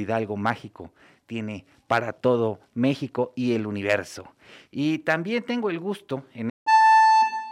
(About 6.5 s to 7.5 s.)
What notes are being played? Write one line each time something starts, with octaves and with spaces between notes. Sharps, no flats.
A5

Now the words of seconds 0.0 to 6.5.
Hidalgo Mágico tiene para todo México y el universo. Y también tengo el gusto en